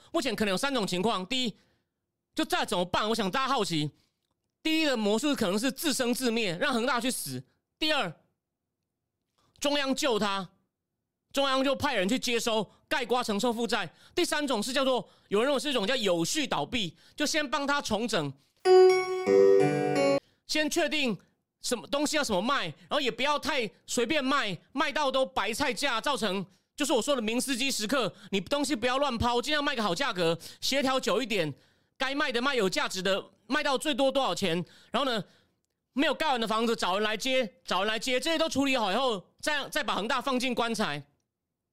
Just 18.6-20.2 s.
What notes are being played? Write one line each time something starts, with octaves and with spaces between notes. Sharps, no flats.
F#4
C#6
G2
D3
C#4